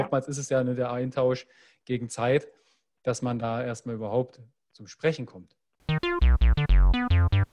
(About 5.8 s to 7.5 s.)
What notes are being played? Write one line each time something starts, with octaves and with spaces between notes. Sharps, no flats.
D#3
F4
B1
A#1
D3
F#1
B3
F2
G2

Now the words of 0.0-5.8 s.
Oftmals ist es ja nur der Eintausch gegen Zeit, dass man da erstmal überhaupt zum Sprechen kommt,